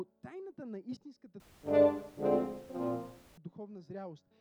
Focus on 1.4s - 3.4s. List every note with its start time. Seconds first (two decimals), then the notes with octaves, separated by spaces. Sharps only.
1.64 G2 D3 G#3 D4
2.16 D2 D3 F3 G#3 C4
2.70 A#2 F3 C4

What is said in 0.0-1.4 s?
тайната на истинската